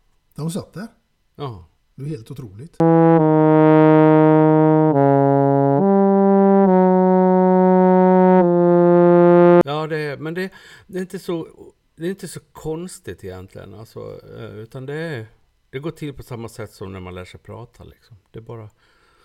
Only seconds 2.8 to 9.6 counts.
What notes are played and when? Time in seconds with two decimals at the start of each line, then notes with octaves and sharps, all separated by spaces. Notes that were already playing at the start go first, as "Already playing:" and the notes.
Already playing: E3
3.18 D#3
4.92 C#3
5.80 G3
6.67 F#3
8.42 F3